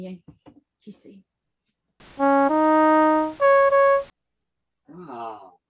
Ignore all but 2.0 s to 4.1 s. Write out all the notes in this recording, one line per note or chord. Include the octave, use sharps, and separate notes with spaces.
C#4
D#4
C#5
C#5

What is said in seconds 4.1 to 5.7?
Ah,